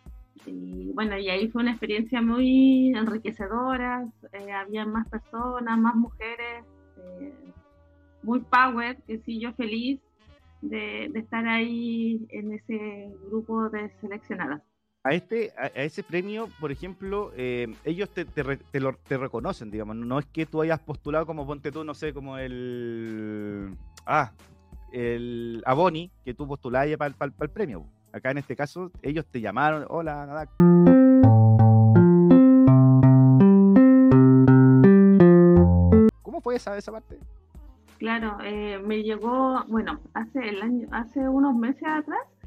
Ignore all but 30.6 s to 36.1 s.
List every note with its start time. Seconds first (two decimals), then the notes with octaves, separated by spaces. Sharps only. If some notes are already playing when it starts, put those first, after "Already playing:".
Already playing: F3
30.87 C4
31.23 A2
31.59 A2
31.96 F3
32.31 C4
32.67 C3
33.03 C3
33.40 G3
33.76 C4
34.11 C3
34.48 C3
34.84 G3
35.20 F3
35.56 F2
35.92 A3